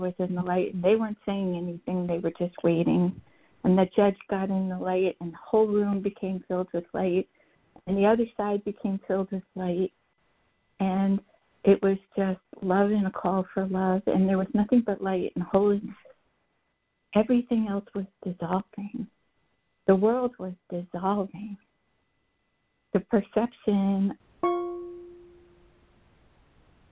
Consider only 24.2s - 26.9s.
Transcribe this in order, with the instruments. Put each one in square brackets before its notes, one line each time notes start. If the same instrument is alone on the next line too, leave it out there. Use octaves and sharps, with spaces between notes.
[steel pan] F4 F5 C#6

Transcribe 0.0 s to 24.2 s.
was in the light, and they weren't saying anything; they were just waiting. And the judge got in the light, and the whole room became filled with light, and the other side became filled with light, and it was just love and a call for love, and there was nothing but light and holiness. Everything else was dissolving. The world was dissolving. The perception